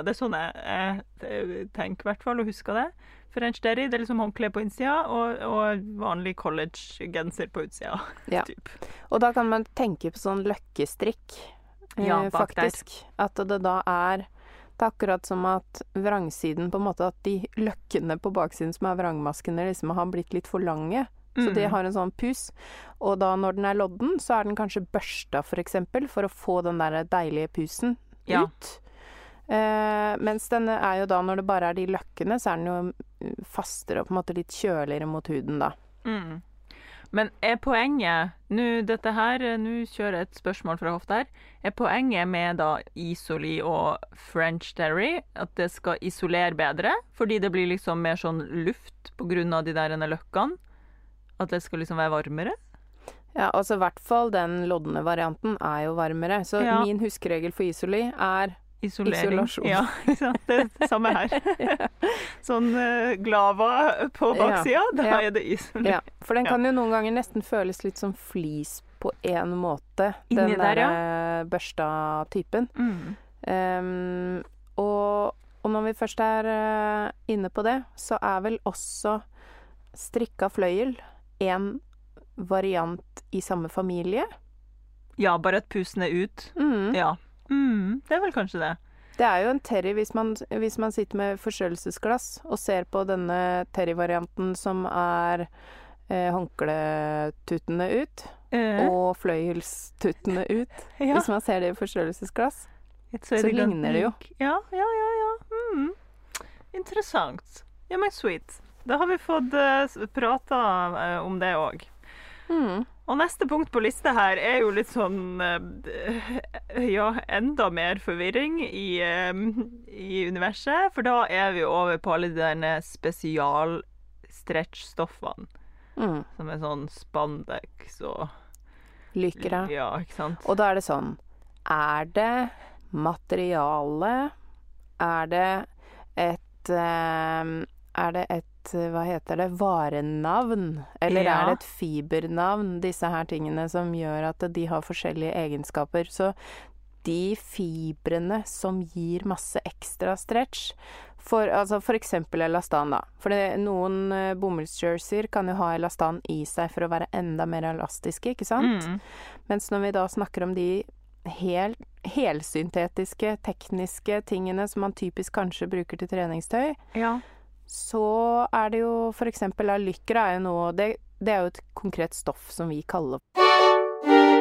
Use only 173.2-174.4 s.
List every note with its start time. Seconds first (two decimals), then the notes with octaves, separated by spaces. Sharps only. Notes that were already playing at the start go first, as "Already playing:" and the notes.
173.39 F#4 A4 D5
174.06 D4 G4 A#4